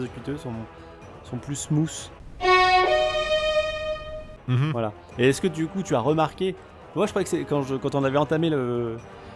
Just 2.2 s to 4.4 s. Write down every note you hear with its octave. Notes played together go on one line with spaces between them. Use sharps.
F#4
D#5